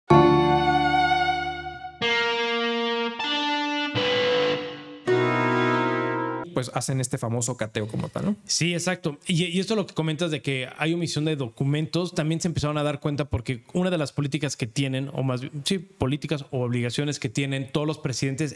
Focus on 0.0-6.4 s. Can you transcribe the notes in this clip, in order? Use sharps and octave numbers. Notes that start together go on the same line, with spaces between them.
D2 F3 D4 F4 F#5 A5 C#6
A#3
D4 A5
D3 B4
B2 B3 C4 D#4 E4 F#4 A#4